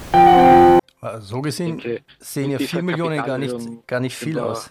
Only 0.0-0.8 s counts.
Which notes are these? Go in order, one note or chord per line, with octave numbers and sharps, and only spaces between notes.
F3 G5
F#5
C4
G5
F3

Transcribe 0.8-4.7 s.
so gesehen denke, sehen ja 4 Millionen gar nicht, gar nicht viel aus.